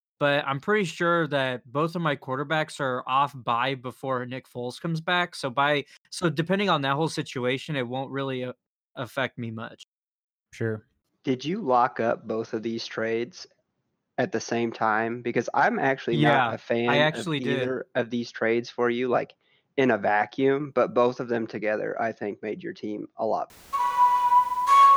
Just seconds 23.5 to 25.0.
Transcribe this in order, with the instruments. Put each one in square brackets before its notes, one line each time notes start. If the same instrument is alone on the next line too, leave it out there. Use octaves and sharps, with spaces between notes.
[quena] C#6
B5
C#6